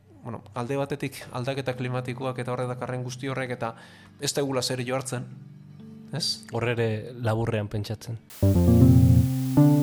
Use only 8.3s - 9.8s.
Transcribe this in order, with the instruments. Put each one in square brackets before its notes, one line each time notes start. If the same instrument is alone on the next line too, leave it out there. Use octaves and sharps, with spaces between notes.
[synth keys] G2 G3
F2 F3
A#2 A#3
C3 C4
D3 D4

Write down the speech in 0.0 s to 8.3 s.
bueno, alde batetik aldaketa klimatikoak eta horre dakarren guzti horrek eta ez da egula zer joartzen, ez? Horrere laburrean pentsatzen.